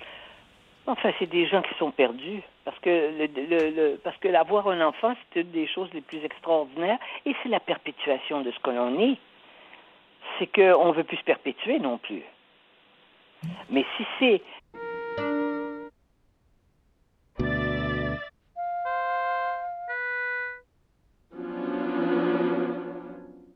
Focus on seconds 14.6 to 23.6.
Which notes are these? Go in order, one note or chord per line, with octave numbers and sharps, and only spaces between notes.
A#4
D4
D2 B2 D5 E5 A6
F5
C5
B4
F3 F#3 B3 C#4 D4 F4